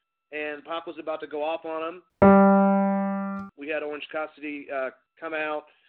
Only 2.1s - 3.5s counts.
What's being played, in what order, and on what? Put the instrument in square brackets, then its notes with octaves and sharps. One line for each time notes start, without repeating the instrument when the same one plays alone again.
[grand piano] G3